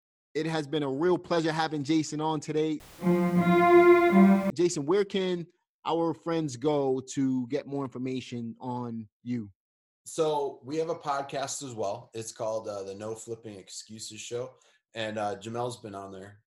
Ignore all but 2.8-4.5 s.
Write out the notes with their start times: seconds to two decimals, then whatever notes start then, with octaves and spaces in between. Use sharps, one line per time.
3.00 F3
3.39 F4
4.12 G3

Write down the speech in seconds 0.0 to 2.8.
it has been a real pleasure having Jason on today.